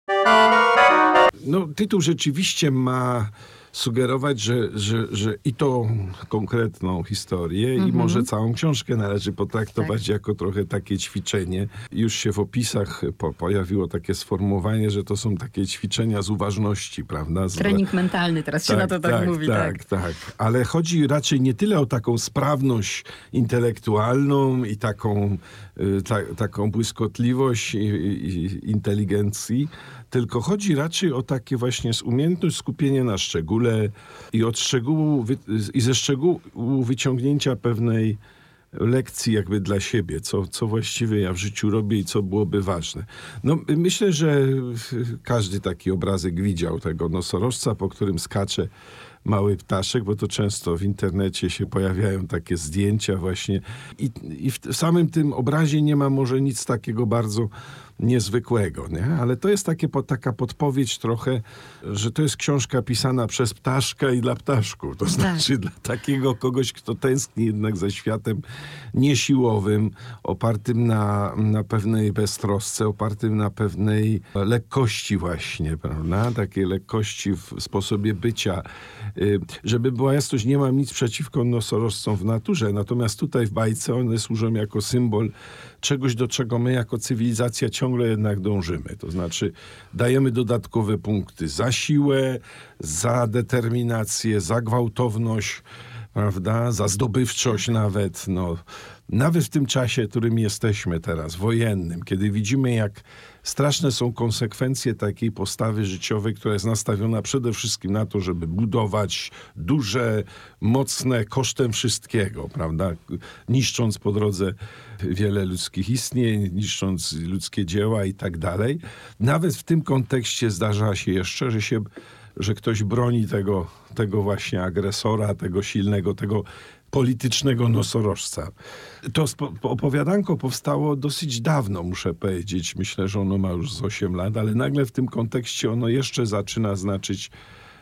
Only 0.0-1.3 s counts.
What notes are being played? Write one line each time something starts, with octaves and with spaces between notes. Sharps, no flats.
G4 D5
A3 F5 B5 D6 F#6
A#4 B4 F5 C#6 F6
C#5 D5 F#5 B5 D#6
D#4 F#4
F#4 C5 D5 D#5 F5 A#5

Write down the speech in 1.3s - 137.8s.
No, tytuł rzeczywiście ma sugerować, że, że, że i to konkretną historię, i mhm. może całą książkę należy potraktować tak. jako trochę takie ćwiczenie. Już się w opisach po, pojawiło takie sformułowanie, że to są takie ćwiczenia z uważności, prawda? Z... Trening mentalny, teraz tak, się na to tak, tak mówi. Tak, tak, tak. Ale chodzi raczej nie tyle o taką sprawność intelektualną i taką, y, ta, taką błyskotliwość i, i, inteligencji, tylko chodzi raczej o takie właśnie umiejętność skupienia na szczególe i od szczegółu, i ze szczegółu wyciągnięcia pewnej lekcji jakby dla siebie, co, co właściwie ja w życiu robię i co byłoby ważne. No, myślę, że każdy taki obrazek widział tego nosorożca, po którym skacze mały ptaszek, bo to często w internecie się pojawiają takie zdjęcia właśnie i, i w samym tym obrazie nie ma może nic takiego bardzo niezwykłego, nie? ale to jest takie, taka podpowiedź trochę, że to jest książka pisana przez ptaszka i dla ptaszków. To tak. znaczy dla takiego kogoś, kto tęskni jednak za światem niesiłowym, opartym na, na pewnej beztrosce, opartym na pewnej lekkości właśnie, prawda? Takiej lekkości w sposobie bycia. Y, żeby była jasność, nie mam nic przeciwko nosorożcom w naturze, natomiast tutaj w bajce one służą jako symbol czegoś, do czego my jako cywilizacja ciągle jednak dążymy. To znaczy dajemy dodatkowe punkty za siłę, za determinację, za gwałtowność, prawda, za zdobywczość nawet, no, nawet w tym czasie, którym jesteśmy teraz, wojennym, kiedy widzimy, jak straszne są konsekwencje takiej postawy życiowej, która jest nastawiona przede wszystkim na to, żeby budować duże, mocne kosztem wszystkiego, prawda? Niszcząc po drodze wiele ludzkich istnień, niszcząc ludzkie dzieła i tak dalej. Nawet w tym kontekście zdarza się jeszcze, że się że ktoś broni tego, tego właśnie agresora, tego silnego, tego politycznego nosorożca. To opowiadanko powstało dosyć dawno, muszę powiedzieć. Myślę, że ono ma już z 8 lat, ale nagle w tym kontekście ono jeszcze zaczyna znaczyć